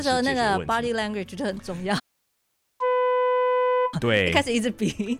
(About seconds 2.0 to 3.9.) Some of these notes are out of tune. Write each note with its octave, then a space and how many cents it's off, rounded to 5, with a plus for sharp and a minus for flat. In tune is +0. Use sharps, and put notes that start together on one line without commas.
B4 +25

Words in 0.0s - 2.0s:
这时候那个 body language 就很重要。